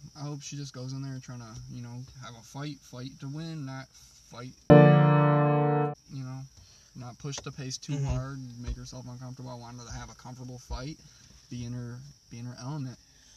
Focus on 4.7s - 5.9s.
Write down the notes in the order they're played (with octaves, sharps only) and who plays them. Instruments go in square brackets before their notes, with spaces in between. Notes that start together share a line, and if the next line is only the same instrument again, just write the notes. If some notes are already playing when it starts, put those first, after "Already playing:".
Already playing: [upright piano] D3 F3 A#3 D5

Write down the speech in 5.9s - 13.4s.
you know, not push the pace too Mhm. hard, make herself uncomfortable. I want her to have a comfortable fight, be in her, be in her element.